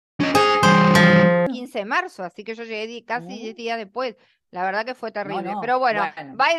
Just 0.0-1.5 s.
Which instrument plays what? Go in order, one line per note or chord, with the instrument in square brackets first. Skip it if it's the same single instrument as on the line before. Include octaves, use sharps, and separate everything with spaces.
[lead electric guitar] C#4 D#5
[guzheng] G#4 [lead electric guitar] C5 G#5
[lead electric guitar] E3 G3 [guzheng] C5
[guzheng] F3